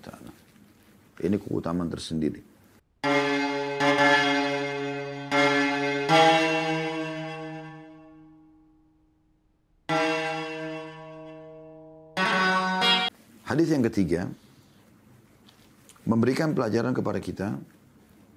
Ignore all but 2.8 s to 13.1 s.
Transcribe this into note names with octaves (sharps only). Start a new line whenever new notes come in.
C#3
C#3
C#3
C#3
D#3
D#3
F#3
A3
F#3
A#3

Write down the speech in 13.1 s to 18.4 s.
Hadis yang ketiga memberikan pelajaran kepada kita